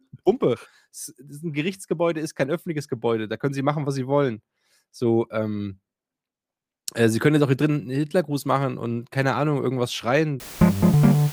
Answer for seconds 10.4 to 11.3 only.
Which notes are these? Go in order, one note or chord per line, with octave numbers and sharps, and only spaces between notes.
G2 F3 G#3
F3 G#3
D3
G3 A#3